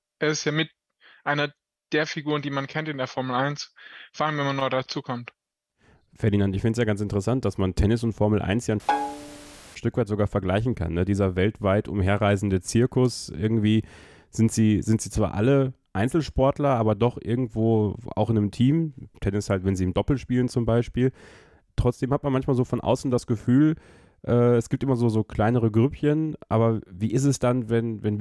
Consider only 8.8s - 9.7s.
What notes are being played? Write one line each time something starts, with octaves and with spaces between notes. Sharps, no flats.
D3 G#5